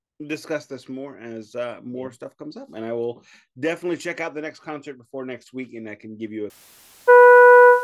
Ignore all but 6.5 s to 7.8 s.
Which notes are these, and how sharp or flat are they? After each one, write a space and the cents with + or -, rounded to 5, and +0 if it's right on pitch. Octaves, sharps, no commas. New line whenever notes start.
B4 -10